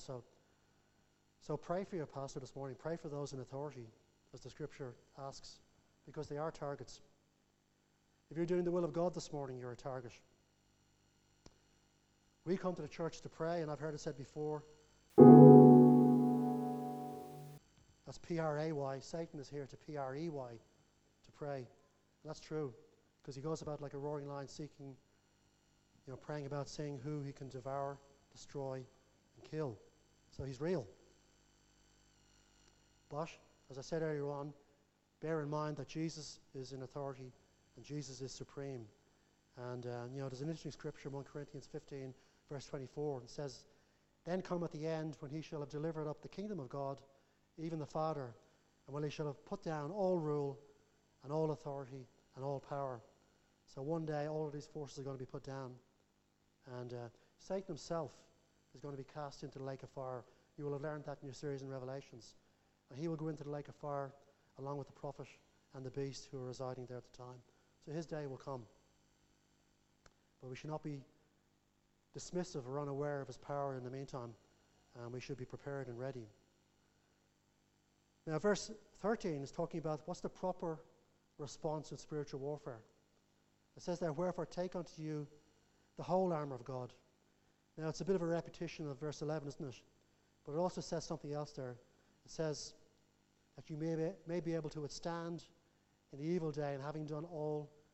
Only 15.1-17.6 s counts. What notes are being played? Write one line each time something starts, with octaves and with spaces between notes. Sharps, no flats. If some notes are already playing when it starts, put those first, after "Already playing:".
D3 A3 B3 F#4 G#4